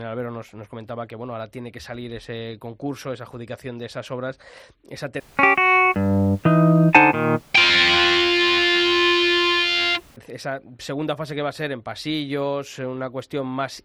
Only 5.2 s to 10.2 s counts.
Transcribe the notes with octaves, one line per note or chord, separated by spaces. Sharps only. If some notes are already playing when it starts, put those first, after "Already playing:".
C#4 G4
F#4
G2
E3 D#4
D3 D#4 C5 F#5 G#5 A5
A#2 D#3
F4 G5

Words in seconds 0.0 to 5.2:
el albero nos, nos comentaba que, bueno, ahora tiene que salir ese concurso, esa adjudicación de esas obras, esa,